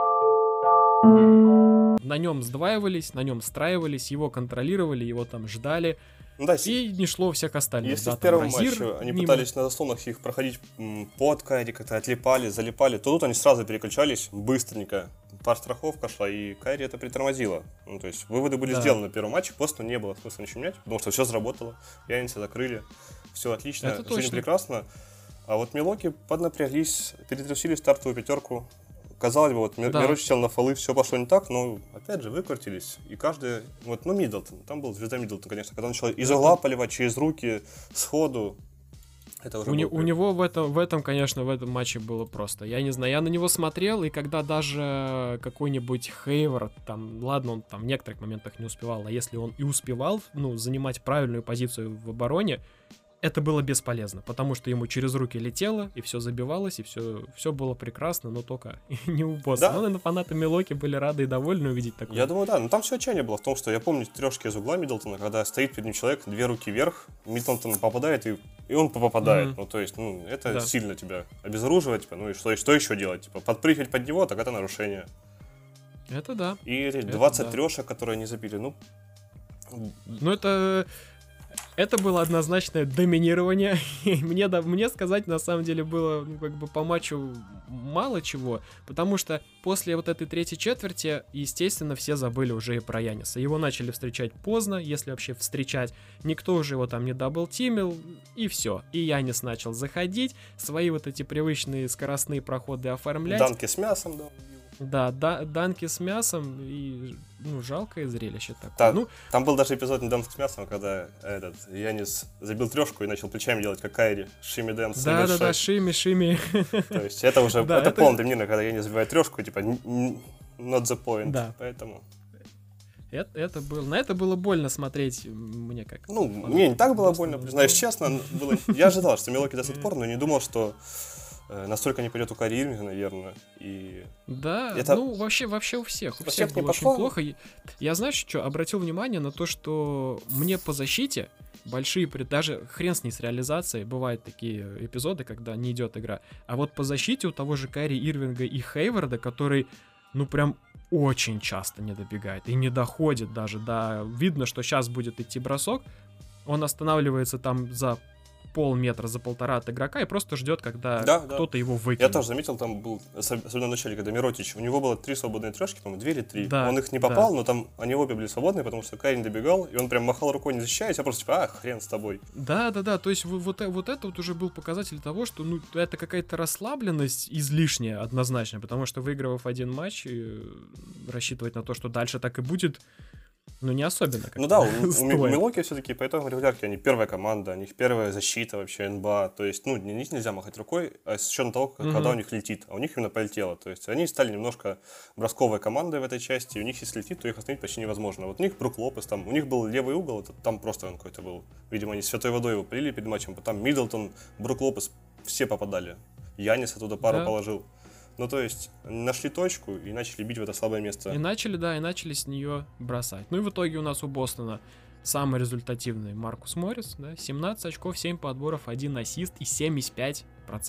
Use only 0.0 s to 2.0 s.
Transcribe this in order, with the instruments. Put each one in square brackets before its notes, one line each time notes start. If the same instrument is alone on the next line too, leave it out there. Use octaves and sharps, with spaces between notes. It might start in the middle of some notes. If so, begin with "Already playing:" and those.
Already playing: [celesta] A4 C5 F5 A5 D6
A4
C5 F5 A5 D6
[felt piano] A3 [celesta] A4
[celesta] D5 F#5 B5